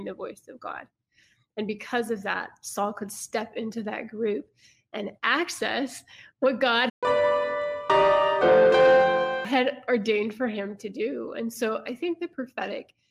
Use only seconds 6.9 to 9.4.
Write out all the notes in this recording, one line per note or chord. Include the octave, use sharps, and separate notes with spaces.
B4 D5 B5
G4 D5 D#5 A#5 D6
F3 A3 C5 F#5
C5 G5